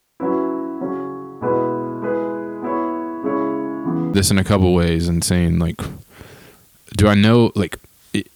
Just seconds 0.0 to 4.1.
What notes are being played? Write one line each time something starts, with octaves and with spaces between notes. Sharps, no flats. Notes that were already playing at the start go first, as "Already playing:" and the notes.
F#3 C#4 E4 B4
C#3 F#3 C#4
B2 G#3 B3 E4 B4
G#3 E4 G#4 B4
B3 E4 C#5
C#3 G#3 E4 C#5
C#3 E3 B3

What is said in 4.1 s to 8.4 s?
this in a couple ways and saying like do I know like it,